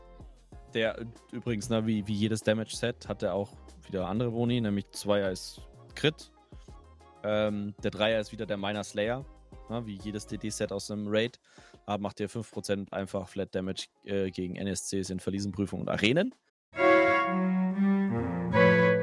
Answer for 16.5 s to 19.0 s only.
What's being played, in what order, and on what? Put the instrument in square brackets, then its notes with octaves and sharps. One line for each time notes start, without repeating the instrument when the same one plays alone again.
[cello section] E4 F#4 C#5 F5
F#3
G3
F2 A#2
A2 F3 B4 C#5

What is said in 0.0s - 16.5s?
Der übrigens, ne, wie, wie jedes Damage-Set, hat er auch wieder andere Boni, nämlich Zweier ist Crit. Ähm, der Dreier ist wieder der Minor Slayer, ne, wie jedes DD-Set aus dem Raid. Da macht ihr 5% einfach Flat Damage äh, gegen NSCs in Verliesenprüfungen und Arenen.